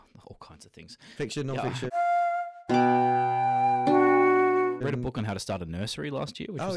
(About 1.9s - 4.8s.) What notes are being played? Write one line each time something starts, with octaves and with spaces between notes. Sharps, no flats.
F5
B2 G5 D6
D4 F#4